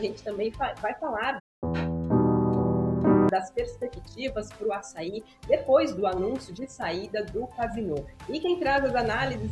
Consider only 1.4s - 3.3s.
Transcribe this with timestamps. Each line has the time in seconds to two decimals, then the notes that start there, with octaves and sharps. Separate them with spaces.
1.63 E2
2.10 B2 G3 D#4
2.57 E2
3.04 B2 G3 D#4